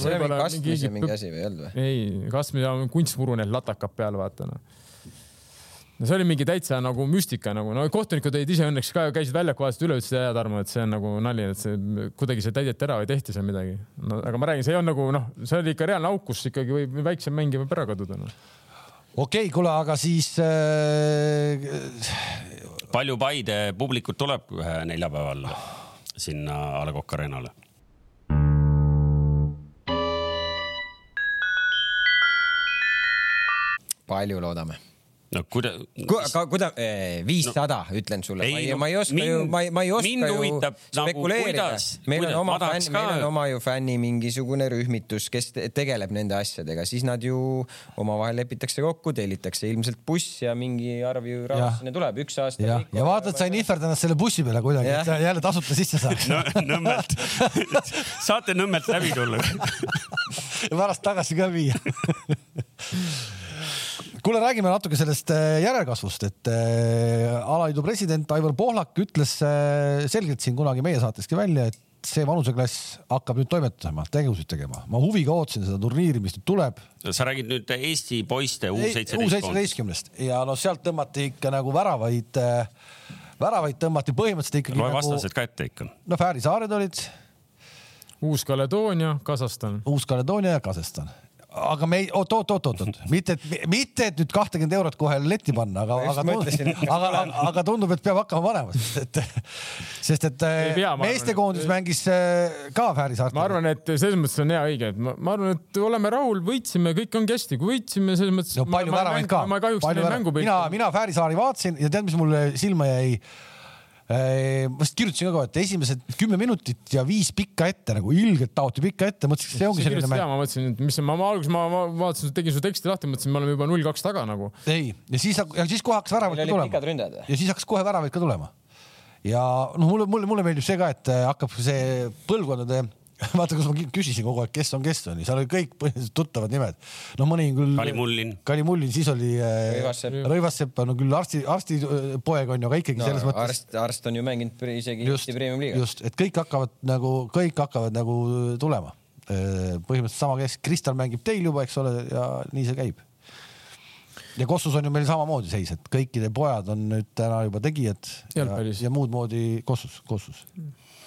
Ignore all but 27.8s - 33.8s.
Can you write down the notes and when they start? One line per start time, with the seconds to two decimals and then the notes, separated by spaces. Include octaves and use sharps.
28.30 D2
29.88 E2 C4 G#4 D5 B5
31.17 G#6
31.42 F#6
31.57 F#6
31.72 G7
32.06 B6
32.22 F6
32.67 D#7
32.82 A6
33.04 A#6
33.30 D#7
33.48 D6